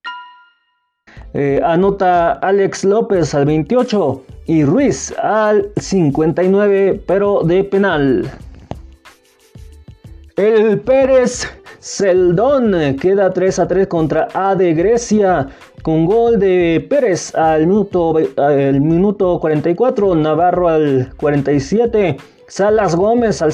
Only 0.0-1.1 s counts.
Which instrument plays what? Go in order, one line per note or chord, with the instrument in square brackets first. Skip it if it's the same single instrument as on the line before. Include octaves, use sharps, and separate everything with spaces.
[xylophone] B5 F6 A#6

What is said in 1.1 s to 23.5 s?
eh, anota Alex López al 28 y Ruiz al 59, pero de penal. El Pérez Celdón queda 3 a 3 contra A de Grecia con gol de Pérez al minuto, al minuto 44, Navarro al 47, Salas Gómez al